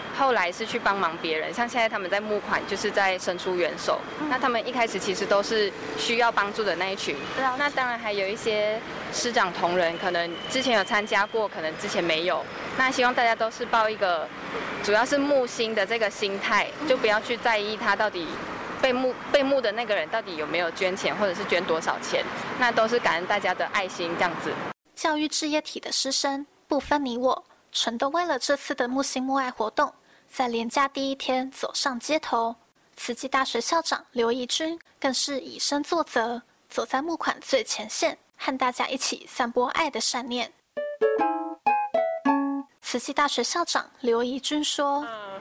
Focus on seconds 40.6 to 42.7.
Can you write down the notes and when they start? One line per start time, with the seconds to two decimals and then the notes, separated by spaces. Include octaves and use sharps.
40.77 D5
41.01 A4 C#5 D5
41.18 D#4 E4 C5 G#5
41.66 C5 G#5
41.94 E5 F#5
42.25 C#4 G#5 A5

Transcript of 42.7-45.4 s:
慈济大学校长刘怡君说：“，